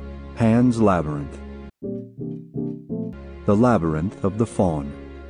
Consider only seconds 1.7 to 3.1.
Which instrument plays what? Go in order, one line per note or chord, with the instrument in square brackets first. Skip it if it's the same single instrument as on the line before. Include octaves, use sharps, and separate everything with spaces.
[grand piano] A#2 G3 C4 G4 D5
C3 E3 A#3 D4 G4
C3 E3 A#3 D4 G4
A#2 F3 A3 C4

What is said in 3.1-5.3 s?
The Labyrinth of the Faun,